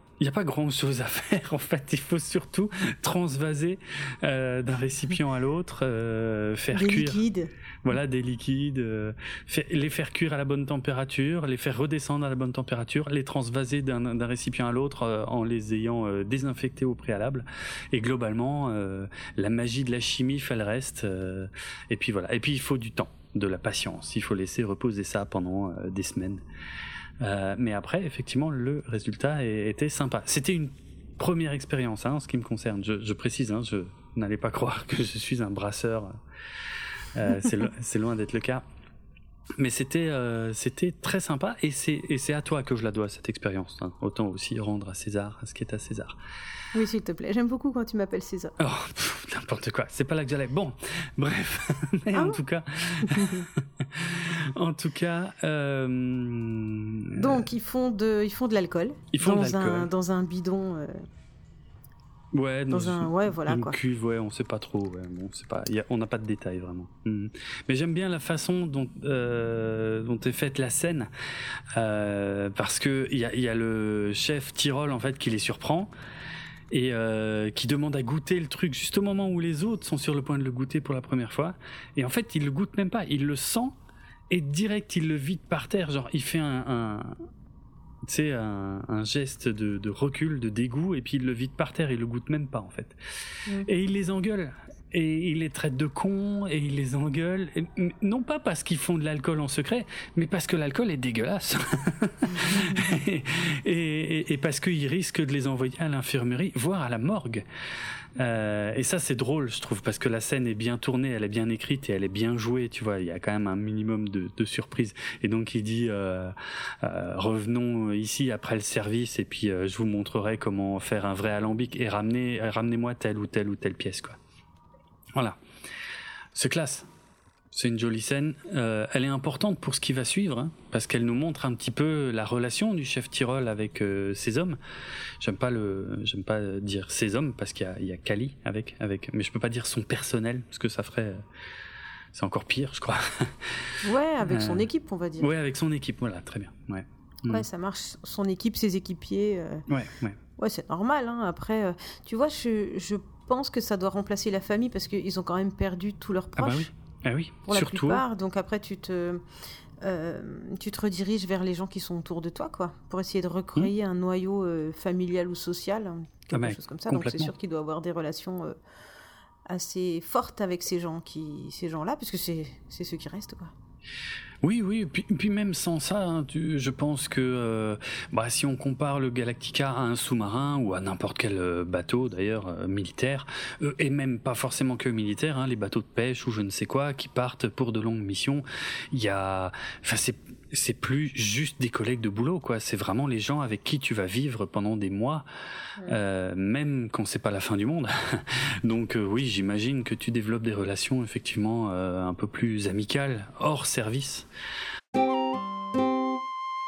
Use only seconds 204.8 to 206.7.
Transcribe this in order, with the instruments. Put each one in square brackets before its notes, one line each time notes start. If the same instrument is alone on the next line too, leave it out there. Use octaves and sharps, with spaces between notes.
[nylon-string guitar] C4 G4 [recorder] G5
[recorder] C6
A#5
[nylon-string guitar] G3 [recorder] C6
[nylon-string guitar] C4 G4